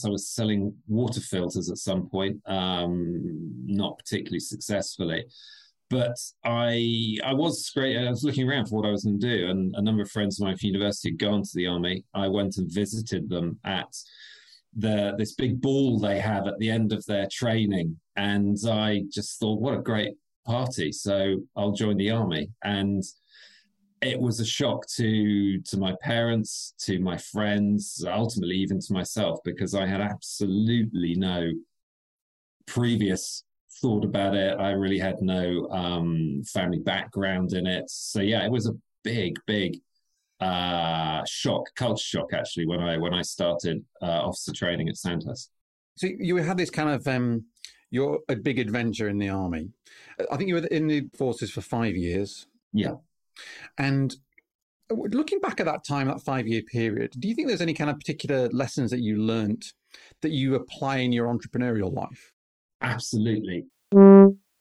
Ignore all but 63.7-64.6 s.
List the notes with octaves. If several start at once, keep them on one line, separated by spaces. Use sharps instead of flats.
G3